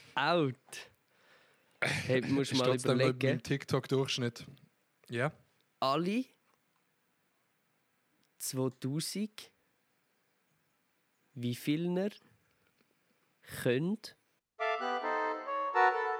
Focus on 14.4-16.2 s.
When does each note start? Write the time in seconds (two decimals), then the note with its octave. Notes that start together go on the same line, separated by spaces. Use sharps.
14.60 A4 E5 F5 D6
14.81 B3 G4 F#6
15.03 D#4 A4 C5
15.47 C#5
15.75 F#4 A#4 B4 A5 A#5 E6
15.94 A4